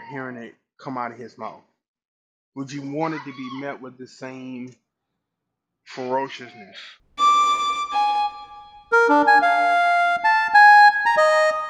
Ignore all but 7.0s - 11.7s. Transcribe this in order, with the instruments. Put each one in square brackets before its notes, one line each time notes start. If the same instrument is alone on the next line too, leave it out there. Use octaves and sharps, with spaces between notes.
[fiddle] D6
G#5
[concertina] A#4
D4
G#5
F5
A5
G#5
A#5
D#5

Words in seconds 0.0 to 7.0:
hearing it come out of his mouth? Would you want it to be met with the same ferociousness